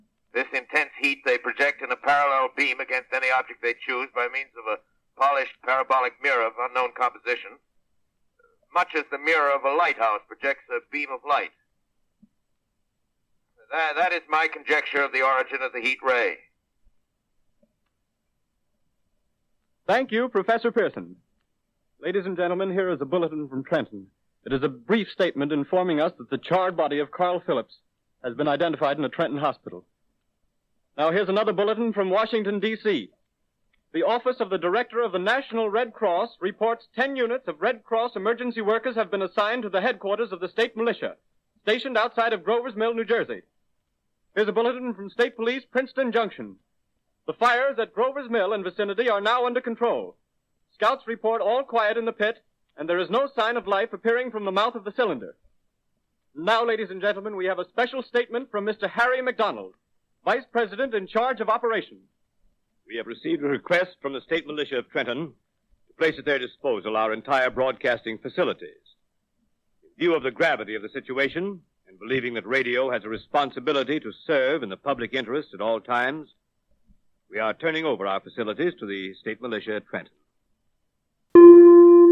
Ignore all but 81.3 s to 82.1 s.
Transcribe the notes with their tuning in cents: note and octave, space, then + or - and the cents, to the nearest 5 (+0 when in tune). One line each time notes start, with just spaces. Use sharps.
F4 -15